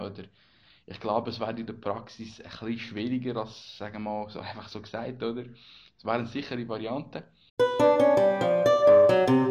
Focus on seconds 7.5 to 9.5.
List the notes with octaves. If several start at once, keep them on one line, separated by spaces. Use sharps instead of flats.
B4
D4
C#4
G3
F3
D5
G#2
F#3
C3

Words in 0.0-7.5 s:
Oder? Ich glaube, es wäre in der Praxis ein bisschen schwieriger als, sagen wir mal, so einfach so gesagt, oder? Es wäre eine sichere Variante.